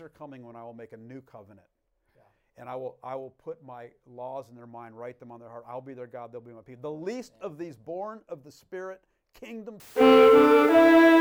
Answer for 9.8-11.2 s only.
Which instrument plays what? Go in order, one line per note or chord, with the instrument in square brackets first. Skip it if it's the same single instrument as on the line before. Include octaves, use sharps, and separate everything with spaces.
[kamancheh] C4 [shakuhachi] A4
[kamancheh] D4
[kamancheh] E4 [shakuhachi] E5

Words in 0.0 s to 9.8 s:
are coming when I will make a new covenant. Yeah. And I will I will put my laws in their mind, write them on their heart. I'll be their God, they'll be my people. The least of these born of the Spirit kingdom